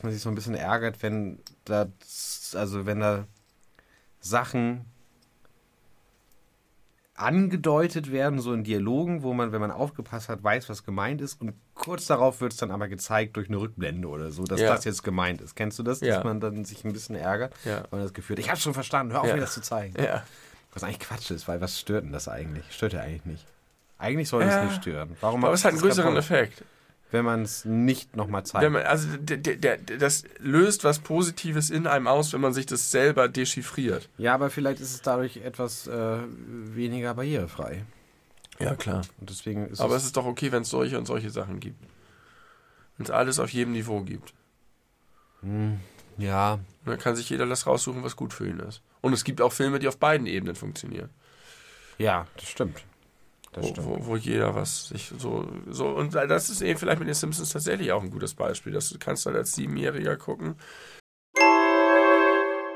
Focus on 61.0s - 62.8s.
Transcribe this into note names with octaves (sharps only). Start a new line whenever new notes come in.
E4 G4 C5 C#5 A5 C7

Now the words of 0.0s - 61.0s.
man sich so ein bisschen ärgert, wenn da, also wenn da Sachen angedeutet werden, so in Dialogen, wo man, wenn man aufgepasst hat, weiß, was gemeint ist. Und kurz darauf wird es dann aber gezeigt durch eine Rückblende oder so, dass ja. das jetzt gemeint ist. Kennst du das? Ja. Dass man dann sich ein bisschen ärgert, ja. weil man das Gefühl hat, ich hab's schon verstanden, hör auf, mir das zu zeigen. Was eigentlich Quatsch ist, weil was stört denn das eigentlich? Stört ja eigentlich nicht. Eigentlich soll es nicht stören. Warum Aber es hat einen größeren kaputt, Effekt. Wenn man es nicht nochmal zeigt. Man, also der, der, der, das löst was Positives in einem aus, wenn man sich das selber dechiffriert. ja, aber vielleicht ist es dadurch etwas äh, weniger barrierefrei. Ja, klar. Und deswegen ist Aber es es ist doch okay, wenn es solche und solche Sachen gibt. Wenn es alles auf jedem Niveau gibt. Hm, ja, Und dann kann sich jeder das raussuchen, was gut für ihn ist. Und es gibt auch Filme, die auf beiden Ebenen funktionieren. ja, das stimmt. Das Wo, wo, wo jeder was sich so, so. Und das ist eben vielleicht mit den Simpsons tatsächlich auch ein gutes Beispiel. Das kannst du halt als Siebenjähriger gucken.